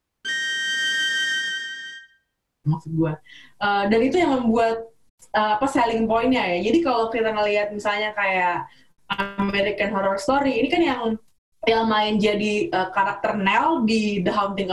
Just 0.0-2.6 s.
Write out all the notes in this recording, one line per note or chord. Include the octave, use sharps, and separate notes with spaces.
G6 A#6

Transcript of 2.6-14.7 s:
maksud gue Uh, dan itu yang membuat uh, apa selling point-nya ya jadi kalau kita ngelihat misalnya kayak American Horror Story ini kan yang yang main jadi uh, karakter Nell di The Haunting